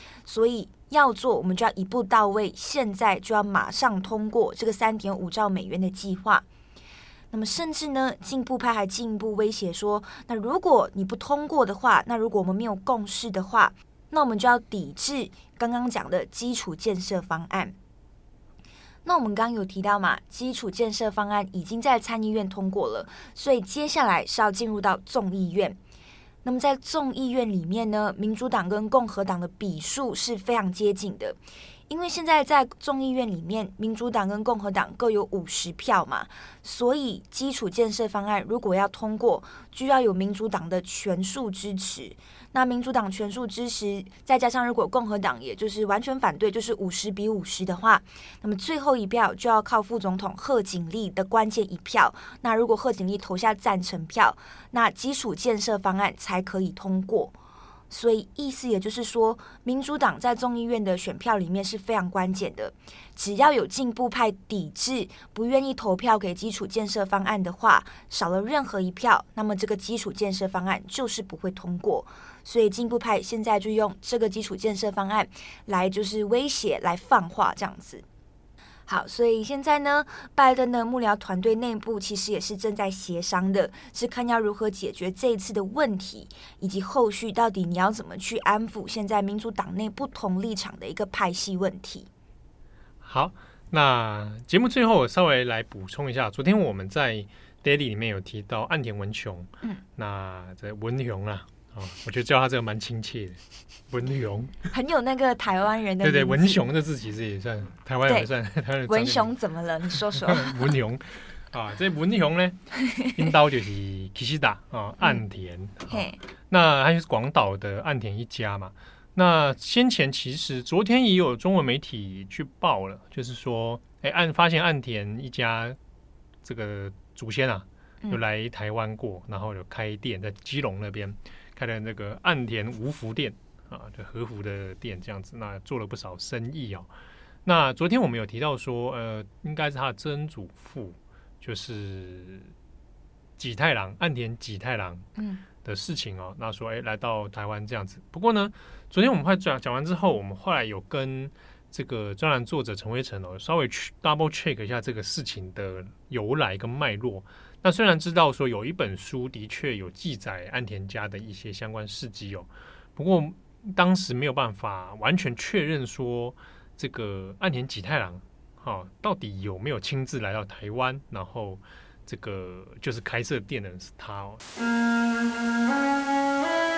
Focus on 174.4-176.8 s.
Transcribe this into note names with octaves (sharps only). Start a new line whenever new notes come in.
A#3
A#3
C#4
C#4
E4